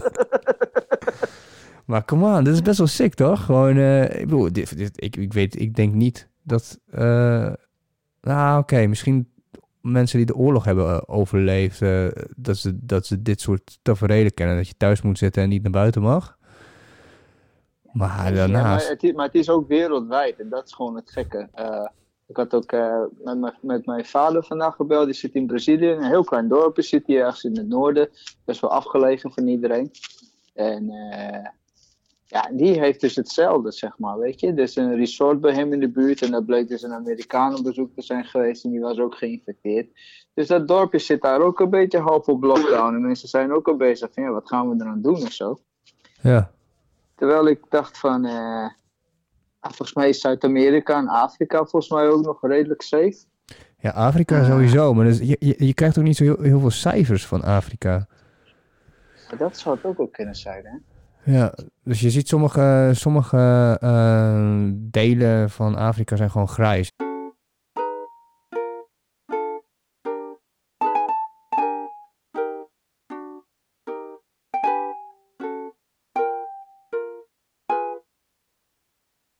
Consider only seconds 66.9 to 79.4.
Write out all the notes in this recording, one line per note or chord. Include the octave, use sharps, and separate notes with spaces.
C#4 F#4 A4
D#4 G#4 B4 A#5
F4 A#4
D4 F4 A4
D4 G4 A#4
D#4 G#4 B4 A5
G#5
A5
A5
D4 G4 A#4 G#5
D#4 G4 A#4
D4 F#4
D#4 G4 A#4
G5
D4 G4 B4 G#5
C#4 F#4 A4
F4 A#4 G5
F4 A#4
F4 G#4 B4 G#5